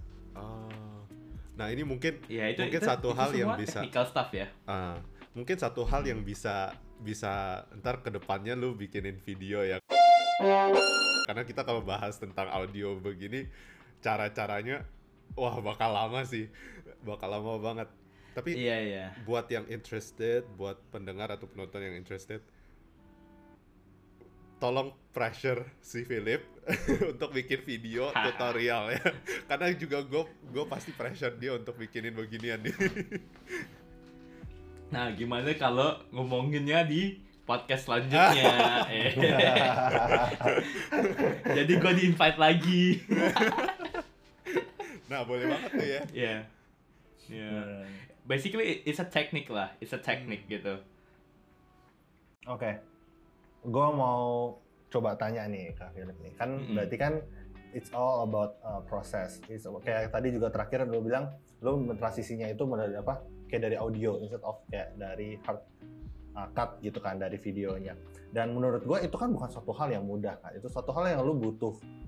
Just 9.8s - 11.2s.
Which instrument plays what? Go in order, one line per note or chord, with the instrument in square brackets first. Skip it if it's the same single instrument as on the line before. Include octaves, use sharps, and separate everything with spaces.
[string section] F5
G3
F6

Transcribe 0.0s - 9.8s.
Ah. nah ini mungkin Ya itu mungkin itu- satu itu hal yang bisa technical stuff ya. Ah, mungkin satu hal yang bisa bisa ntar ke depannya lu bikinin video ya.